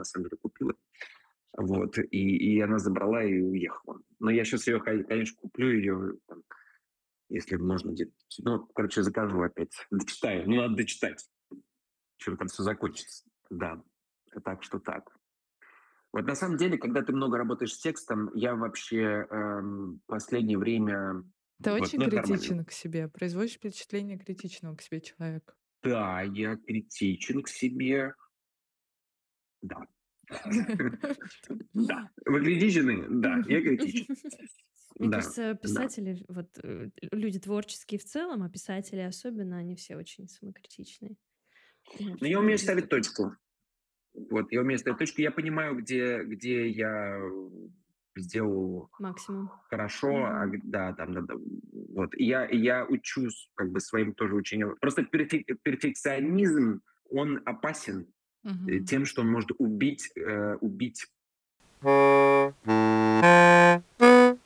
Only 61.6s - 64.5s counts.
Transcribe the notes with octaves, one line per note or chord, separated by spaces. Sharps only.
C#3
A2
F3
B3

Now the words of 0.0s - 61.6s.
на самом деле, купила. Вот, и, и она забрала и уехала. Но я сейчас ее, конечно, куплю ее, там, если можно где-то. Ну, короче, закажу опять. Дочитаю. Ну, надо дочитать. Чем там все закончится. Да. Так что так. Вот на самом деле, когда ты много работаешь с текстом, я вообще эм, последнее время... Ты вот, очень ну, критичен нормально. к себе. Производишь впечатление критичного к себе человека. Да, я критичен к себе. Да. Да. Вы критичны? Да, я критичен. Мне кажется, писатели, вот э, люди творческие в целом, а писатели особенно, они все очень самокритичные. Но я умею ставить точку. Вот, я умею ставить точку. Я понимаю, где, где я сделал максимум хорошо, mm-hmm. а, да, там, да, да, вот. Я, я учусь как бы своим тоже учением. Просто перфек, перфекционизм он опасен угу. тем, что он может убить, э, убить